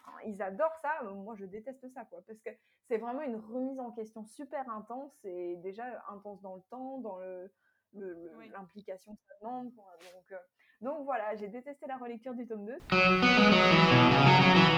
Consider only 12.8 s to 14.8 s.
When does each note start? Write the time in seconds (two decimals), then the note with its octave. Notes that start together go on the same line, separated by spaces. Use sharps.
12.92 F#3
13.22 B3
13.37 G#3
13.52 F#3
13.71 E3
13.91 B2
14.11 C#3
14.26 F#3
14.41 F#3
14.56 E3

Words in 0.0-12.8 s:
Hein. Ils adorent ça. Moi, je déteste ça, quoi. Parce que c'est vraiment une remise en question super intense et déjà intense dans le temps, dans le, l'implication que ça demande. Donc, euh, donc voilà, j'ai détesté la relecture du tome 2.